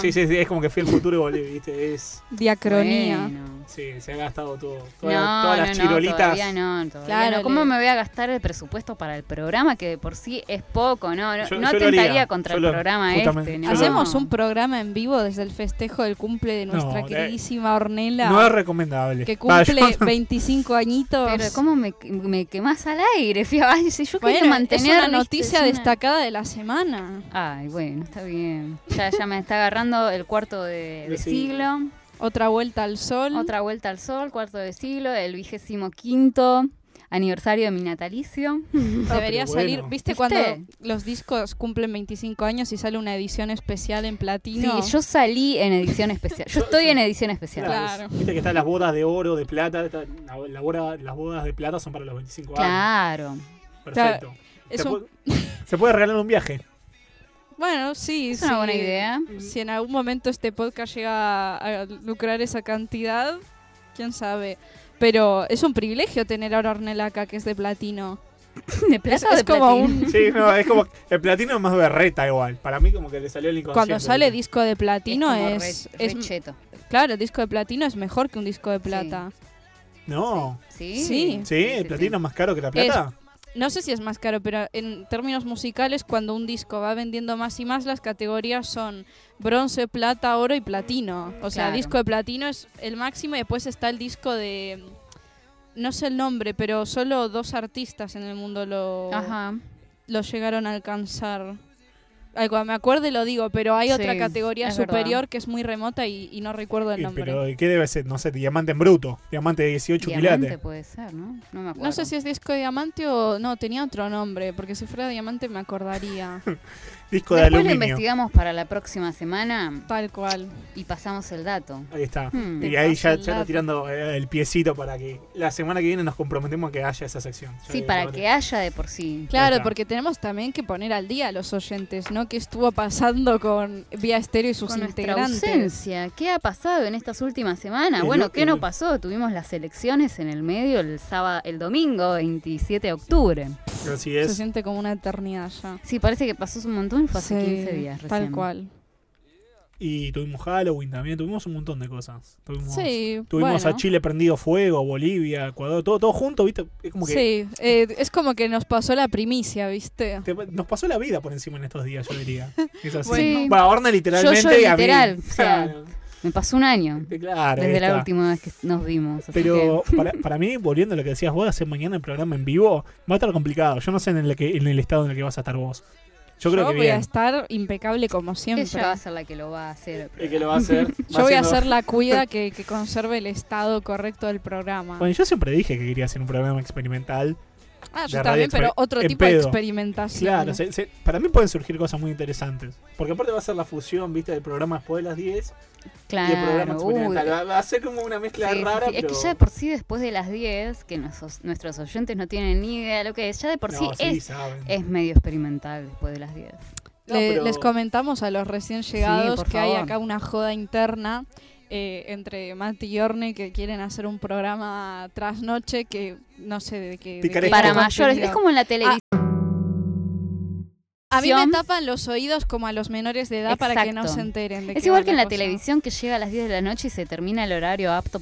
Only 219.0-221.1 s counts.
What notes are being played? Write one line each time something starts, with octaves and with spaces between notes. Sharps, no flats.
F#2 E3 F#3 G3